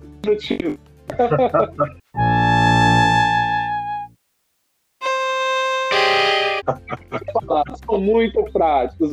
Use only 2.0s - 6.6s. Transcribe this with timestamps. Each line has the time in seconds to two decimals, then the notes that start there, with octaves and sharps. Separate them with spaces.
2.17 A#1 G#5 A5
5.02 C5
5.92 G4 G#4 D5 D#5